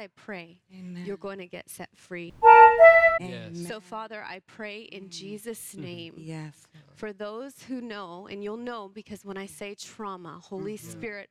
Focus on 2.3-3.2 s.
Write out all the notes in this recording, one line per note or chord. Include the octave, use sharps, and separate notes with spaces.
A#4 A5
E5